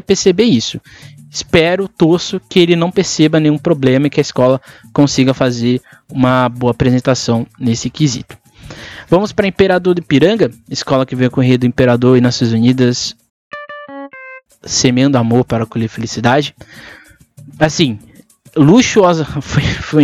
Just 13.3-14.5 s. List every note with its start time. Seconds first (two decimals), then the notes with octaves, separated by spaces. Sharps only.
13.53 D5
13.69 D5
13.89 C#4
14.13 C5